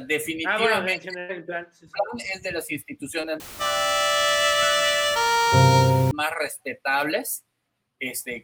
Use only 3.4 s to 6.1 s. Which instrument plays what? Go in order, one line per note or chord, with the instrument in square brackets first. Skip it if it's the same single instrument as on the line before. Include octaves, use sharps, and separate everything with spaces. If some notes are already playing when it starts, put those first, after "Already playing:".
[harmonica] D5 E5 [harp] G5 C6 F#6
[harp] F#6 C#7 E7
[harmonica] A#4
[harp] G2 C3 F#3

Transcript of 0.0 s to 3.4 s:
definitivamente ah, es de las instituciones